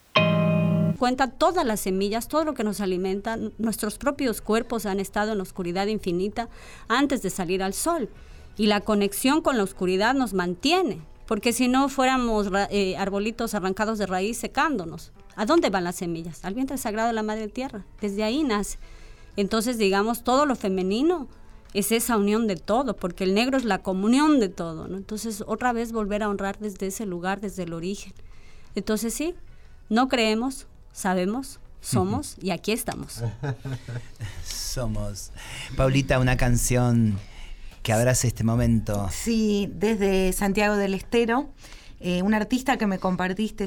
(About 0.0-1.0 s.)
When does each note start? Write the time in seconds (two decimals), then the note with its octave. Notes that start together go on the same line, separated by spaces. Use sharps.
0.16 G#2 E3 G3 D#5 C6